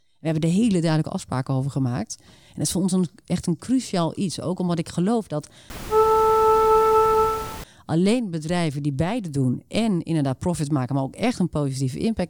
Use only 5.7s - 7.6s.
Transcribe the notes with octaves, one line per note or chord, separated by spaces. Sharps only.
A4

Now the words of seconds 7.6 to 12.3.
alleen bedrijven die beide doen en inderdaad profit maken, maar ook echt een positieve impact